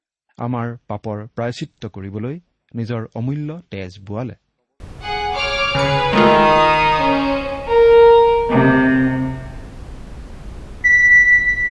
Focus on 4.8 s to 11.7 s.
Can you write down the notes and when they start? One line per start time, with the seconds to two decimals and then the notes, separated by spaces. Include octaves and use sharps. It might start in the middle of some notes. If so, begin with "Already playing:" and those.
5.01 G#4 F#5
5.32 C#5 D6 F6
5.75 C#3 G#4 B4 C#7
6.13 D#3 G#3 A3 F4
6.42 D#6
6.95 C#4 C5
7.67 A#4
8.48 C3
10.84 B6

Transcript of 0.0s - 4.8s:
আমাৰ পাপৰ প্ৰায়চিত্ৰ কৰিবলৈ নিজৰ অমূল্য তেজ বোৱালে।